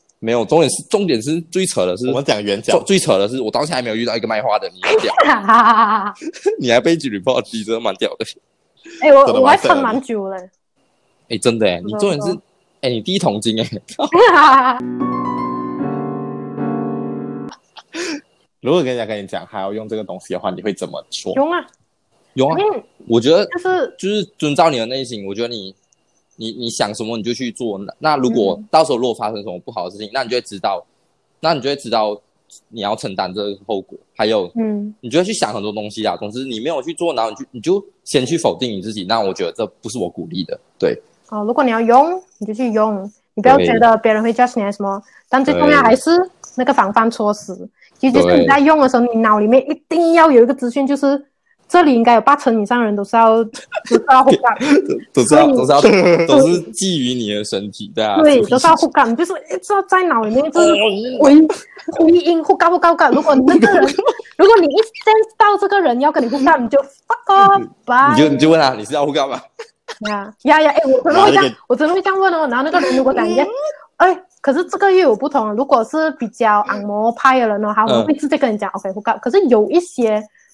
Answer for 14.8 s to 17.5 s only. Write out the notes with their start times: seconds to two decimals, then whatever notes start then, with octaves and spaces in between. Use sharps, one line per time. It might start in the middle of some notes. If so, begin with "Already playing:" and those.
Already playing: B2 F#3 B3 D4
15.00 B2 F#3 B3 D4 C#6
15.12 C6
15.25 B5
15.38 C6
15.79 D3 G3 A#3 C#4
16.57 D3 G3 A#3 C#4